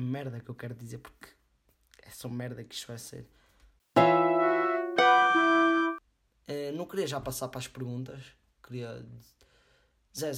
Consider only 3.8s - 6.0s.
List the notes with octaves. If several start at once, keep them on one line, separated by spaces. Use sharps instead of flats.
E3 F4 C#5 E5 F5
F#4
B4 F#5 D6 G6
E4